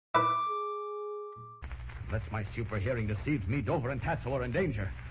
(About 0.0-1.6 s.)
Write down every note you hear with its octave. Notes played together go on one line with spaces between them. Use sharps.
E4 B4 D6
G#4